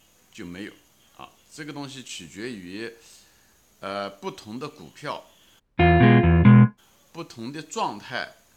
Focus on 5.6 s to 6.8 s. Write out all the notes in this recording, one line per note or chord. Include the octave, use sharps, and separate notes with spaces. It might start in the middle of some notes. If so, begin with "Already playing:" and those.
E2 F4
B2 G#3
E2
B2 G#3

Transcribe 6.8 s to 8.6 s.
不同的状态、